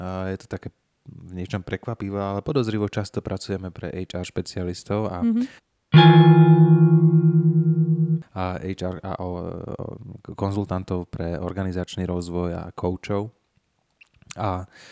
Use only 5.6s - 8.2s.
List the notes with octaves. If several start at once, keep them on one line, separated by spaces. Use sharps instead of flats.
D#3 E3 F4 G#5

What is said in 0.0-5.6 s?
je to také v niečom prekvapivé, ale podozrivo často pracujeme pre HR špecialistov a, mm-hmm.